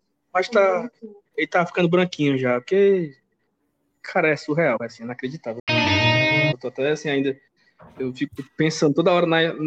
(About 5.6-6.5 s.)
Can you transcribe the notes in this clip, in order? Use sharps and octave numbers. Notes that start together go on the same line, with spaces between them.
A#2 D#4
D4
G2 D#4
A#2
C3
D3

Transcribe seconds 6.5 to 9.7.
Eu tô até assim ainda. Eu fico pensando toda hora na,